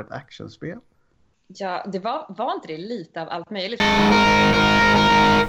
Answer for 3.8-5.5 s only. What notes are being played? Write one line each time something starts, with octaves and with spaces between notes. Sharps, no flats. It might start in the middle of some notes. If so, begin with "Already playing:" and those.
Already playing: G#3 A4
G#2
A#4
G#2
G#2 A#4
G#2
A#4
G#2